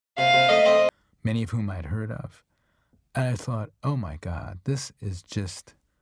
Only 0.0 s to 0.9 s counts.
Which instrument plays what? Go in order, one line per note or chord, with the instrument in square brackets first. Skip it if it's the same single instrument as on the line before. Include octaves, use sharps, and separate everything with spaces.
[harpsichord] C3 [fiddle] F5
[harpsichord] C3
[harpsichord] A3 [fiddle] D#5
[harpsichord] C4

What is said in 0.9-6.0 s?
many of whom I'd heard of. And I thought, oh my God, this is just,